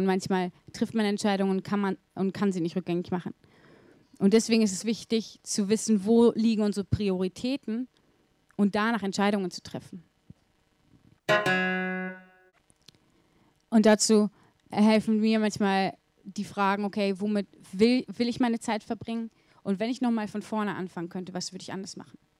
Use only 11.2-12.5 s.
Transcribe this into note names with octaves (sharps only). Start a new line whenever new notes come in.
F3 G#3
F#3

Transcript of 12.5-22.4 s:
Und dazu helfen mir manchmal die Fragen, okay, womit will, will ich meine Zeit verbringen? Und wenn ich nochmal von vorne anfangen könnte, was würde ich anders machen?